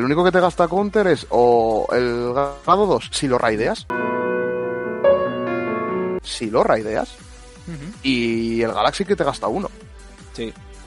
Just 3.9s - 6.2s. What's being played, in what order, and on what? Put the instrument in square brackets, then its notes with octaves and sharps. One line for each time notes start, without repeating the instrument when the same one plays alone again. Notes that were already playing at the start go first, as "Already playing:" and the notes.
Already playing: [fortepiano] B2 F#3 F4 [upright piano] B4
[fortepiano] A3
F#3
B2
F4
A3
[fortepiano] F#3 [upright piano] C#5
[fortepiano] B2
F4
A3
F#3